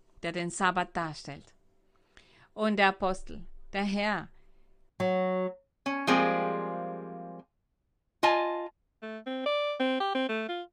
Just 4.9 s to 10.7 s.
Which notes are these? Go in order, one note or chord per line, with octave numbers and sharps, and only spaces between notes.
F#3 F#4
C#4
F3 G3 G#3 A#3 C4 G#4
F4 D#5 G#5 A5
A3
C4
D5
C4
G4
C4
A3
F4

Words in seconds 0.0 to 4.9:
der den Sabbat darstellt. Und der Apostel, der Herr,